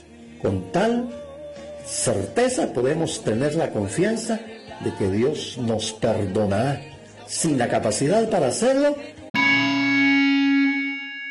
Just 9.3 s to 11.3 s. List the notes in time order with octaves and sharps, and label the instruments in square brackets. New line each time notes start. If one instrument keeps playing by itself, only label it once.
[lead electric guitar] C#4 B5 [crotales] G#6 C#7 F7